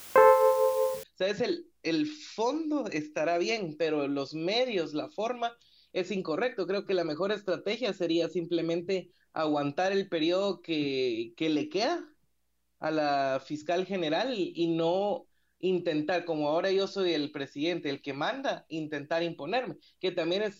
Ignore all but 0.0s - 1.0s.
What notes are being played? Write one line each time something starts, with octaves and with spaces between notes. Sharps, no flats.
A4 C5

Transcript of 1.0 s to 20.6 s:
¿Sabes? El, el fondo estará bien, pero los medios, la forma, es incorrecto. Creo que la mejor estrategia sería simplemente aguantar el periodo que, que le queda a la fiscal general y no intentar, como ahora yo soy el presidente, el que manda, intentar imponerme, que también es